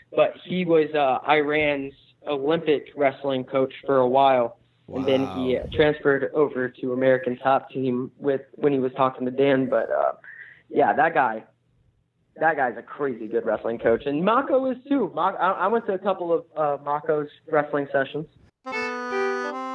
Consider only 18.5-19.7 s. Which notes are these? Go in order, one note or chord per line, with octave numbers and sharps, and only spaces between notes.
C4
B3 A4
G4
D4
C4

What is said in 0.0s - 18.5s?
but he was uh, Iran's Olympic wrestling coach for a while, and then he uh, transferred over to American Top Team with when he was talking to Dan. But uh, yeah, that guy, that guy's a crazy good wrestling coach, and Mocco is too. I, I went to a couple of uh, Mocco's wrestling sessions.